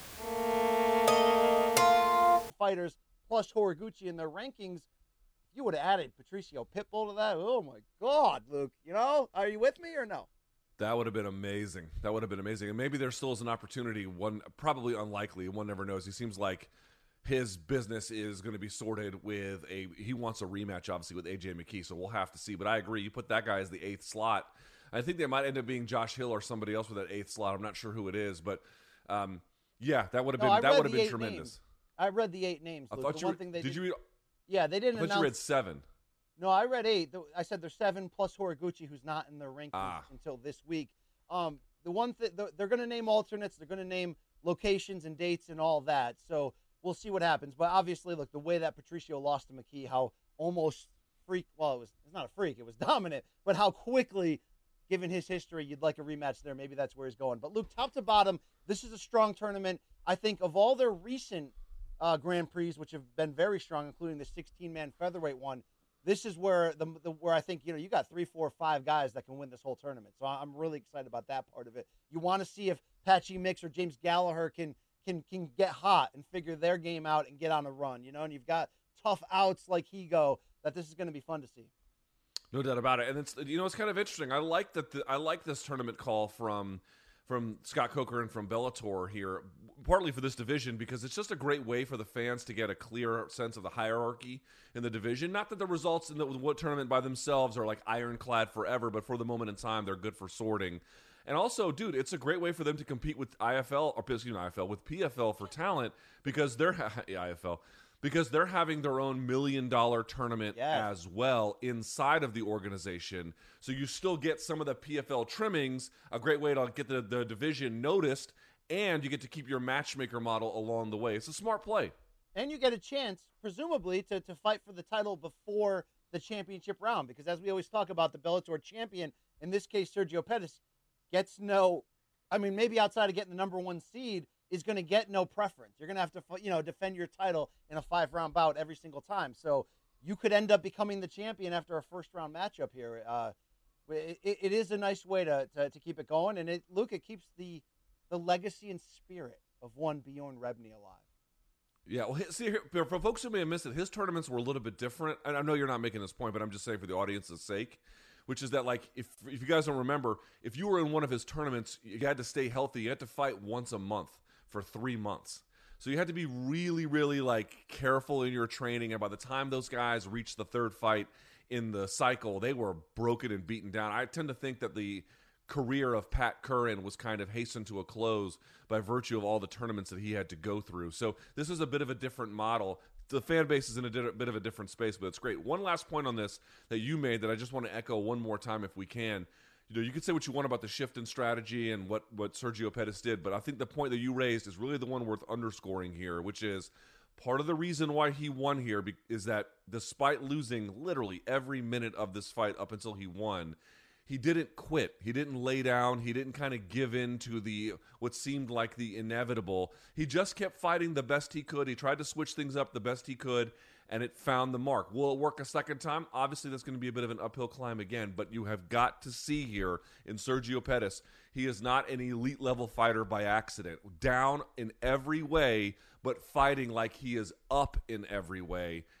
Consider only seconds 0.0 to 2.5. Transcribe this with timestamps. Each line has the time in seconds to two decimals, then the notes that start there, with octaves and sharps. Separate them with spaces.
0.23 A3 A#3
1.08 D#5
1.77 F4